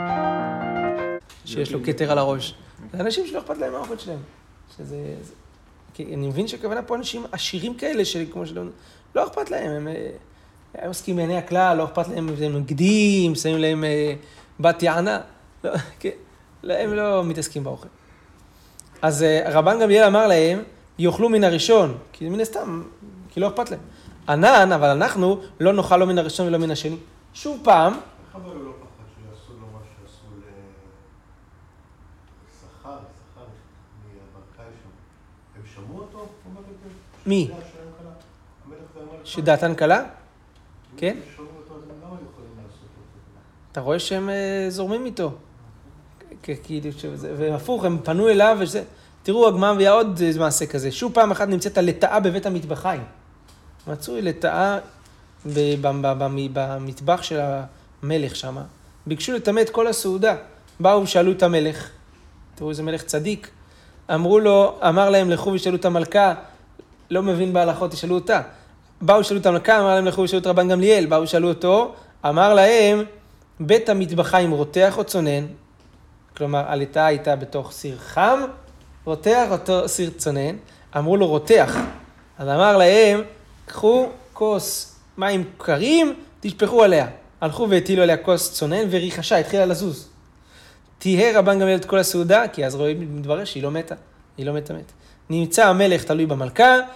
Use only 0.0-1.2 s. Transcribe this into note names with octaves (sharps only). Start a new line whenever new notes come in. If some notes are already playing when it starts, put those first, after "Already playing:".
Already playing: F3 F5
G5
D#4
G5
A#2
A#2 F5
F5
F4 D#5
C5